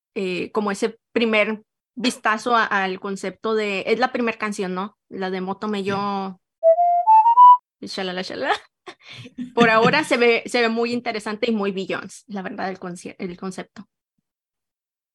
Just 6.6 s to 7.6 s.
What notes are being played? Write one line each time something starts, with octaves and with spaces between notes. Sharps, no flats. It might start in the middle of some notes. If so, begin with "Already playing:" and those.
E5
F5
A5
A#5
B5